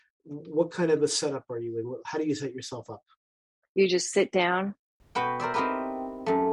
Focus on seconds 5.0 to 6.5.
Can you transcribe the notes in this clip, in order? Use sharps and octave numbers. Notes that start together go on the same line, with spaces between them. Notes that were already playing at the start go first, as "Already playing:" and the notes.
B2 F#4 B4 F#5 G5
A#4 C5 D5 E5
C4 D#4 E4 G4 A#4 B4
F#2 A3